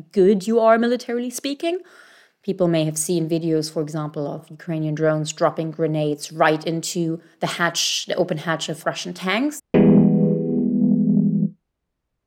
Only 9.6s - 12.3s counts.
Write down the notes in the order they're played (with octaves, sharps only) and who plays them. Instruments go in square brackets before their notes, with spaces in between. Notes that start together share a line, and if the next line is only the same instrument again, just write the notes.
[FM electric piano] E3 G3 G#3 B3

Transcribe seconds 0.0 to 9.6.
good you are militarily speaking. People may have seen videos, for example, of Ukrainian drones dropping grenades right into the hatch, the open hatch of Russian tanks.